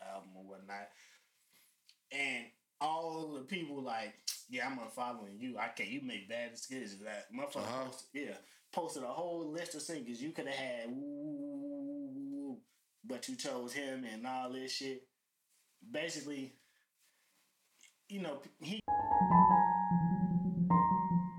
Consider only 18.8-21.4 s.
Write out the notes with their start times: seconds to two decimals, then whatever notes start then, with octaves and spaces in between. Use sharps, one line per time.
18.88 G#5
18.99 A5
19.11 G#5 A#5
19.21 F#3
19.30 F3 A5 B5
19.40 F#3
19.51 G#5 A#5
19.91 F3
20.01 E3
20.11 F#3
20.21 F#3
20.31 F3
20.45 F#3
20.57 F3
20.70 F3 A#5 C6
20.91 F#3
21.11 F3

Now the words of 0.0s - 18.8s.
album or whatnot. And all the people like, yeah, I'm unfollowing you. I can't. You make bad decisions. That motherfucker, Uh-huh. posted, yeah, posted a whole list of singles you could have had. Woo, but you chose him and all this shit. Basically, you know, he